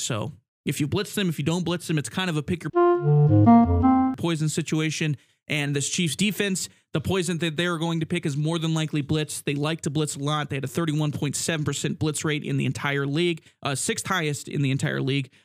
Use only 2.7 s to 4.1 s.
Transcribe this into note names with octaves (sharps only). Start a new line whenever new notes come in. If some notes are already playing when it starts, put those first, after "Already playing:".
F4
D3
G#2
A#3
F2
C4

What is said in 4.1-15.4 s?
poison situation. And this Chiefs defense, the poison that they're going to pick is more than likely blitz. They like to blitz a lot. They had a 31.7% blitz rate in the entire league, uh, sixth highest in the entire league.